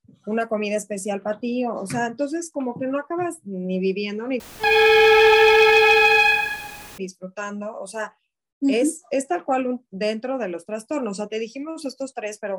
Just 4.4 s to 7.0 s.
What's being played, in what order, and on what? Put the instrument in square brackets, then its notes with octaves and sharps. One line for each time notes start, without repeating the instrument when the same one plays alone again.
[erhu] A4 [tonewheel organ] G#5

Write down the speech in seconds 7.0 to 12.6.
disfrutando, o sea, es, es tal cual dentro de los trastornos, o sea, te dijimos estos tres, pero